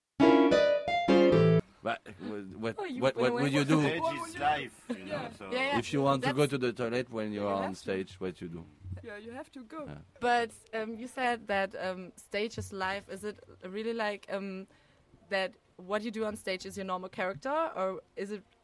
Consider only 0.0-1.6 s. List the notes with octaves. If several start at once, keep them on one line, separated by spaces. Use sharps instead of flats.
C#4 D4 E4 F4 A#4 C#5
B4 D5 D#5
F5
G3 C#4 F4 G#4 C5
A2 E3 G4 A4